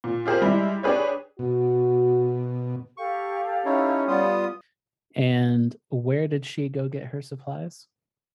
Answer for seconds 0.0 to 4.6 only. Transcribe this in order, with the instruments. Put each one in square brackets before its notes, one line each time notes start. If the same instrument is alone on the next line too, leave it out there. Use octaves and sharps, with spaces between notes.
[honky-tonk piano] A#2
F4 G4 G#4 A#4 C5
G3 G#3 E4
D4 G4 G#4 B4 C#5
[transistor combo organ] B2 [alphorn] F#4
[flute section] G4 A4 F5 [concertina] C#6
[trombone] C#4 [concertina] D#4 E4 C#5
[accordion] G3 B3 F4 [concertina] D#6